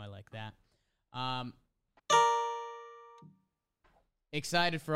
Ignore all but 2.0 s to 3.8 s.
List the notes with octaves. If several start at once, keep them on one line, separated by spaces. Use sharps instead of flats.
A#4 D5